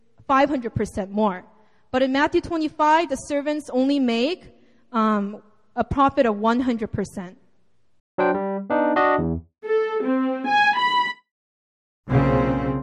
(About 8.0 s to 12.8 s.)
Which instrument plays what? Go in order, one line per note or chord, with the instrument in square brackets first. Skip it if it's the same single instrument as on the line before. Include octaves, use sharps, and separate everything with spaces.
[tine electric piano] F#3 D4 C5 G5
G3
B3 D4 D#4
D4 F#4 D#5
E2
[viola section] A4
C4
G#5
B5
[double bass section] B1 A#2 C#3 C4